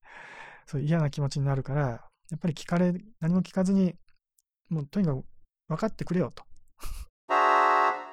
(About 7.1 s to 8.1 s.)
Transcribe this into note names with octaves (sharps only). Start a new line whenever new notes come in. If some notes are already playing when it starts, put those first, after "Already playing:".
D4 F#4 G#4 C5 E5 A#5